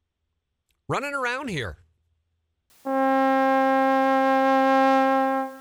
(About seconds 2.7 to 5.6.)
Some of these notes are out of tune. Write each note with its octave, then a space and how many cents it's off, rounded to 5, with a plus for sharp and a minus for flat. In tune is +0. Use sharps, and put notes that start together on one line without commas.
C4 +35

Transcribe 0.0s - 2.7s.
running around here.